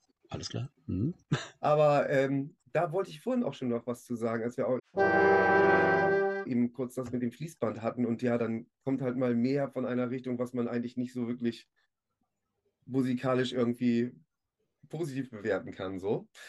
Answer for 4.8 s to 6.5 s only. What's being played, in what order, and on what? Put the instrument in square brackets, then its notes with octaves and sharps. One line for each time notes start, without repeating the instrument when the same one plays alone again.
[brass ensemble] F#2 A#2 E3 [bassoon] G3 [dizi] G4
[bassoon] G3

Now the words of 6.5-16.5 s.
eben kurz das mit dem Fließband hatten. Und ja, dann kommt halt mal mehr von einer Richtung, was man eigentlich nicht so wirklich musikalisch irgendwie positiv bewerten kann. So.